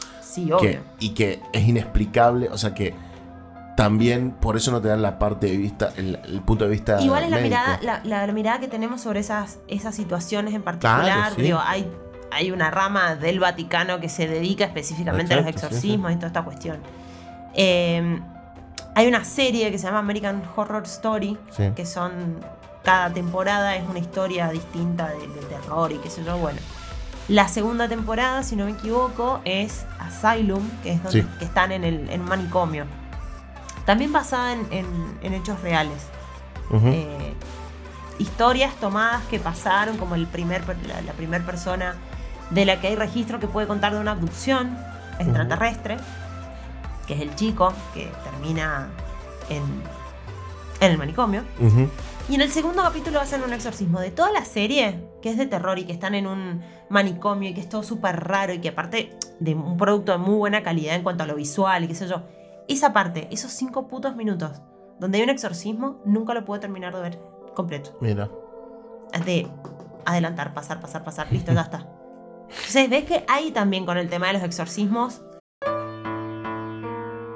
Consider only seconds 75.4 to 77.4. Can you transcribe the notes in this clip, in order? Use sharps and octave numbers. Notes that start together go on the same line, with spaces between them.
C#5
A2 D5
A2
A2
A#3